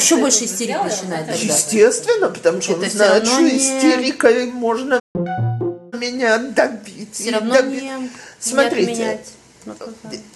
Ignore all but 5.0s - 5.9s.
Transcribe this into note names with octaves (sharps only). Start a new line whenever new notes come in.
F3
F#5
A#2
F3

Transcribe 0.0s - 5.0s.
еще больше сделала, начинает тогда. естественно, потому что Это он знает, что не- истерикой можно